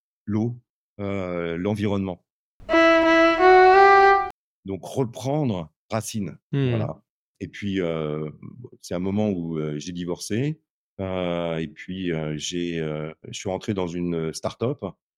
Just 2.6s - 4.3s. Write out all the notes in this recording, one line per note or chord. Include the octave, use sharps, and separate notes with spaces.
E4
E4
F#4
G4